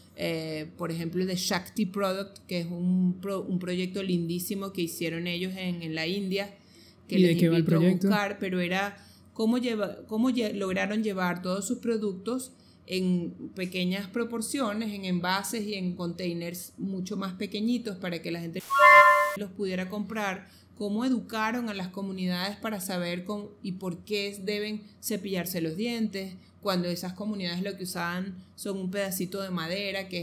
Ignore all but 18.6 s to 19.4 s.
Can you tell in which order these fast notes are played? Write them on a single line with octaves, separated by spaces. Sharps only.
C#6 F6 D5 C6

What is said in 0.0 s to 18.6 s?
eh, por ejemplo, el de Shakti Product, que es un, pro, un proyecto lindísimo que hicieron ellos en, en la India, que ¿Y les de qué va el invito a proyecto? buscar, pero era cómo, lleva, cómo lograron llevar todos sus productos en pequeñas proporciones, en envases y en containers mucho más pequeñitos para que la gente